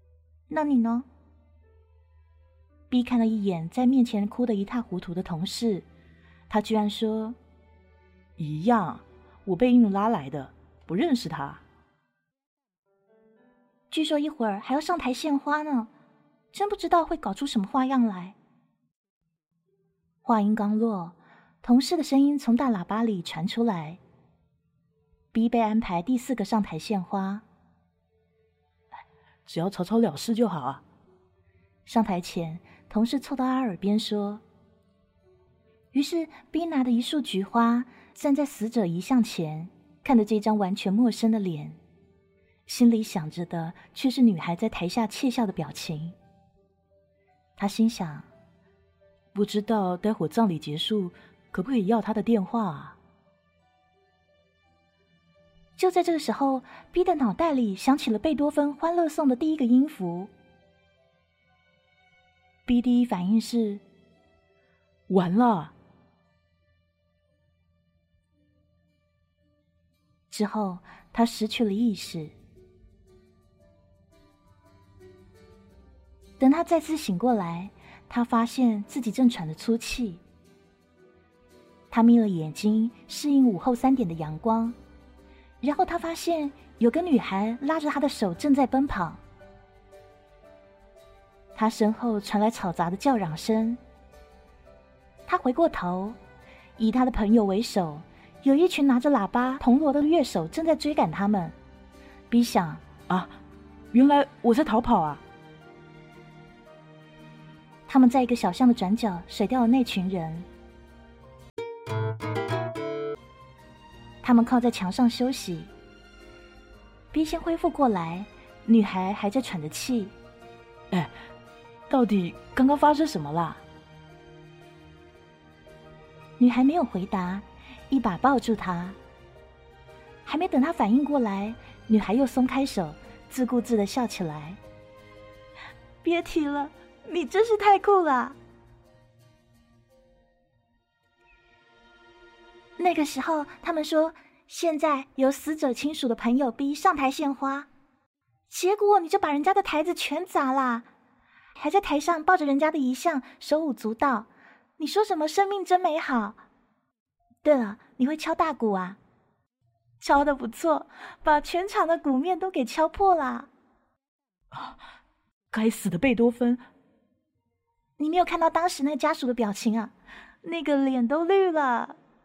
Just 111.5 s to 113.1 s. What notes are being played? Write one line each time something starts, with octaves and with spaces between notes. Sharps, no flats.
A#4
A2 C3
D#2 A2 D#4
A#3 E4 G4
A#2 E4 F#4
D3 E4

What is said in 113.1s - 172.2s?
他们靠在墙上休息。B 先恢复过来，女孩还在喘着气。哎，到底刚刚发生什么啦？女孩没有回答，一把抱住他。还没等他反应过来，女孩又松开手，自顾自的笑起来。别提了，你真是太酷了。那个时候，他们说现在由死者亲属的朋友逼上台献花，结果你就把人家的台子全砸了，还在台上抱着人家的遗像，手舞足蹈。你说什么生命真美好？对了，你会敲大鼓啊？敲的不错，把全场的鼓面都给敲破了。啊，该死的贝多芬！你没有看到当时那家属的表情啊，那个脸都绿了。